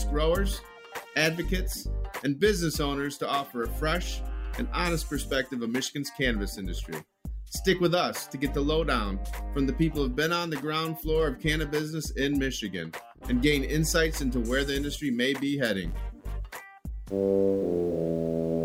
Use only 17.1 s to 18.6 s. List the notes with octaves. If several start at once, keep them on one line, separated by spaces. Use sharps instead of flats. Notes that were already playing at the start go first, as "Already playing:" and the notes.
Already playing: G2
F2
E2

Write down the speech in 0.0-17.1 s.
growers, advocates, and business owners to offer a fresh and honest perspective of Michigan's cannabis industry. Stick with us to get the lowdown from the people who've been on the ground floor of cannabis business in Michigan and gain insights into where the industry may be heading.